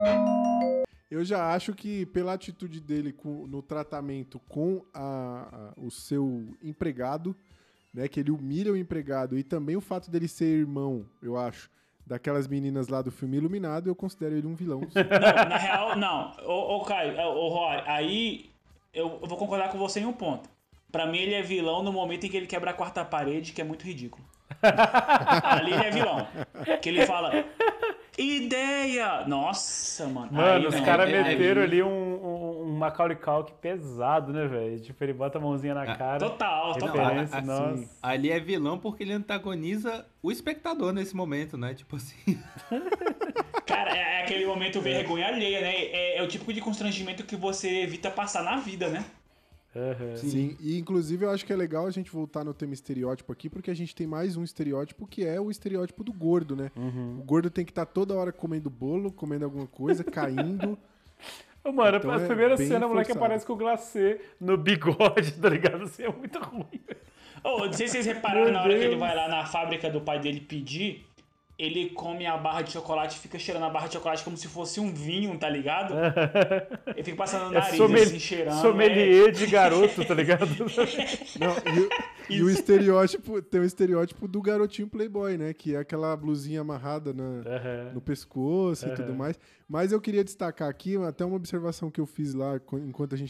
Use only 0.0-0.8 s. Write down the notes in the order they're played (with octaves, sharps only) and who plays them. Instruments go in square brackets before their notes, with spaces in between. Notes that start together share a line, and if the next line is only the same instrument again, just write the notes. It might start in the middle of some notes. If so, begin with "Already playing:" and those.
Already playing: [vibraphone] G#3 [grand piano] D#5
[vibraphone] B3
F5
F5
C5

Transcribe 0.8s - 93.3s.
eu já acho que pela atitude dele com- no tratamento com a- a- o seu empregado, né, que ele humilha o empregado e também o fato dele ser irmão, eu acho, daquelas meninas lá do filme Iluminado, eu considero ele um vilão. Não, na real, não. Ô, Caio, é, ô Roy, aí eu, eu vou concordar com você em um ponto. Pra mim, ele é vilão no momento em que ele quebra a quarta parede, que é muito ridículo. Ali ele é vilão. Que ele fala. Ideia! Nossa, mano. Mano, Aí os caras é- é- meteram ali um, um, um Macaulay Culkin pesado, né, velho? Tipo, ele bota a mãozinha na cara. Total, total. Referência, assim, nossa. Ali é vilão porque ele antagoniza o espectador nesse momento, né? Tipo assim. Cara, é, é aquele momento vergonha alheia, né? É, é o tipo de constrangimento que você evita passar na vida, né? Aham. Sim, e inclusive eu acho que é legal a gente voltar no tema estereótipo aqui, porque a gente tem mais um estereótipo que é o estereótipo do gordo, né? O gordo tem que estar toda hora comendo bolo, comendo alguma coisa, caindo. Mano, Então as é primeiras bem cenas, o moleque aparece com o glacê no bigode, tá ligado? Assim, é muito ruim. Ô, não sei se vocês repararam Meu na hora que ele Deus. vai lá na fábrica do pai dele pedir, ele come a barra de chocolate e fica cheirando a barra de chocolate como se fosse um vinho, tá ligado? Ele fica passando no É nariz, sommelier, assim, cheirando. sommelier de garoto, tá ligado? Não, e, e o estereótipo, tem o estereótipo do garotinho playboy, né? Que é aquela blusinha amarrada na, Aham. no pescoço e tudo mais. Mas eu queria destacar aqui até uma observação que eu fiz lá enquanto a gente